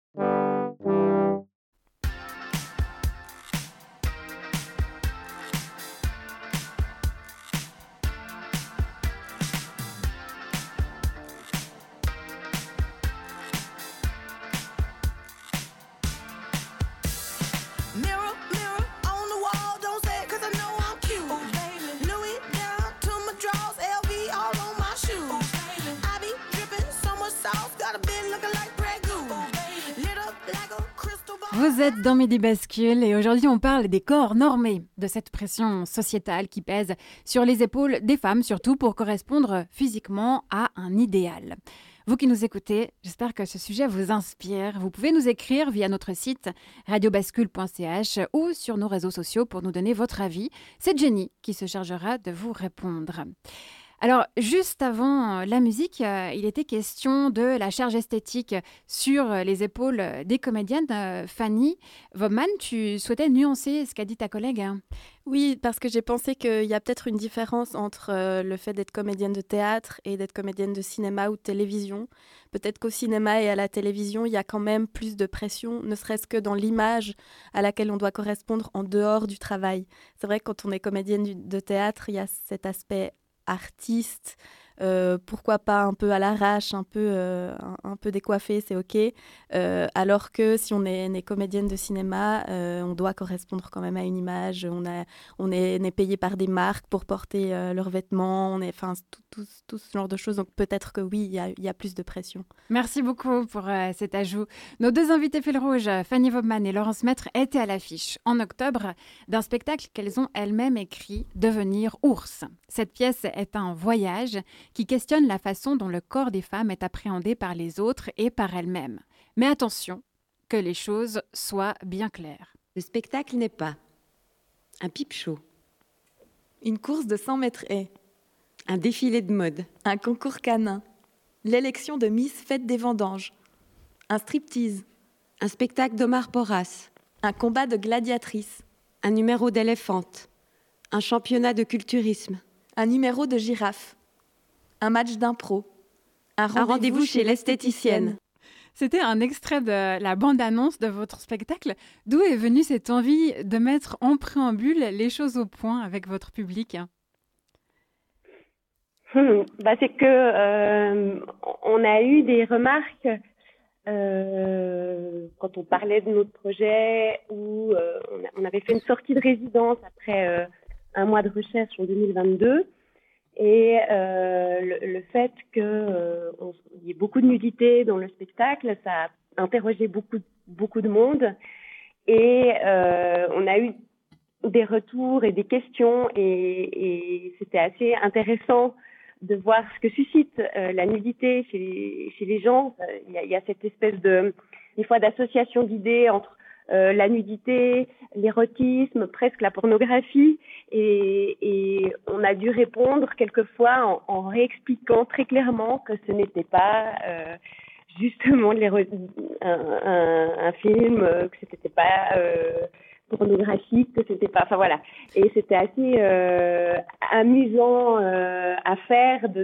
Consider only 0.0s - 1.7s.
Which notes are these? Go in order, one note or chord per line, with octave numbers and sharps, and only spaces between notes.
D3 G3 B3
G2 E3 G3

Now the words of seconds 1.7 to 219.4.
Vous êtes dans Midi Bascule et aujourd'hui on parle des corps normés, de cette pression sociétale qui pèse sur les épaules des femmes, surtout pour correspondre physiquement à un idéal. Vous qui nous écoutez, j'espère que ce sujet vous inspire. Vous pouvez nous écrire via notre site radiobascule.ch ou sur nos réseaux sociaux pour nous donner votre avis. C'est Jenny qui se chargera de vous répondre. Alors, juste avant euh, la musique, euh, il était question de la charge esthétique sur euh, les épaules des comédiennes. Fanny Vobman, tu souhaitais nuancer ce qu'a dit ta collègue hein? Oui, parce que j'ai pensé qu'il y a peut-être une différence entre le fait d'être comédienne de théâtre et d'être comédienne de cinéma ou de télévision. Peut-être qu'au cinéma et à la télévision, il y a quand même plus de pression, ne serait-ce que dans l'image à laquelle on doit correspondre en dehors du travail. C'est vrai que quand on est comédienne de théâtre, il y a cet aspect artiste, euh, pourquoi pas un peu à l'arrache, un peu euh, un, peu décoiffé, c'est ok. Euh, alors que si on est, comédienne de cinéma, on doit correspondre quand même à une image. On a, on est, payé par des marques pour porter leurs vêtements. On est, enfin tout, ce genre de choses. Donc peut-être que oui, il y a, plus de pression. Merci beaucoup pour cet ajout. Nos deux invités fil rouge, Fanny Vobman et Laurence Maître, étaient à l'affiche en octobre d'un spectacle qu'elles ont elles-mêmes écrit, Devenir ours. Cette pièce est un voyage qui questionne la façon dont le corps des femmes est appréhendé par les autres et par elles-mêmes. Mais attention, que les choses soient bien claires. Le spectacle n'est pas un pipe show, une course de 100 mètres haies, un défilé de mode, un concours canin, l'élection de Miss Fête des Vendanges, un striptease, un spectacle d'Omar Porras, un combat de gladiatrices, un numéro d'éléphante, un championnat de culturisme, un numéro de girafe, un match d'impro, un rendez-vous chez l'esthéticienne. C'était un extrait de la bande-annonce de votre spectacle. D'où est venue cette envie de mettre en préambule les choses au point avec votre public hmm, bah C'est que euh, on a eu des remarques euh, quand on parlait de notre projet où euh, on, avait fait une sortie de résidence après un mois de recherche en 2022 et euh, le, le, fait qu'il euh, y ait beaucoup de nudité dans le spectacle, ça a interrogé beaucoup, beaucoup de monde. Et euh, on a eu des retours et des questions et, et c'était assez intéressant de voir ce que suscite euh, la nudité chez les, chez les gens. Il y, a, il y a cette espèce de, des fois, d'association d'idées entre euh, la nudité, l'érotisme, presque la pornographie. Et, et, on a dû répondre quelquefois en, en, réexpliquant très clairement que ce n'était pas euh, justement les un, un, film, que c'était pas pornographique, que c'était pas, enfin voilà. Et c'était assez amusant à faire de,